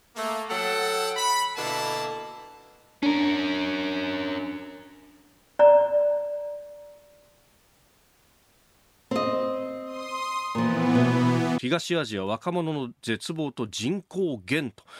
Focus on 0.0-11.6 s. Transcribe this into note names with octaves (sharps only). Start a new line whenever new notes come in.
A3 A#3
F#3 A4 F#5 G5 A5
B5
B2 D3 A#3 E4 A5
C#4 D4 A#4
D5 A#5
C4 D#5
C6 D#6
A#2 E3 F3 B3
B2